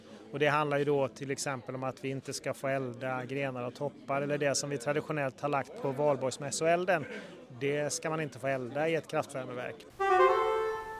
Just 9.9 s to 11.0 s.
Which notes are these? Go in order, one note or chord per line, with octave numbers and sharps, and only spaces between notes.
G4
F#4
C5
A4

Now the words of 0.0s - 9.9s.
Och det handlar ju då till exempel om att vi inte ska få elda grenar och toppar eller det som vi traditionellt har lagt på valborgsmässoelden. Det ska man inte få elda i ett kraftvärmeverk.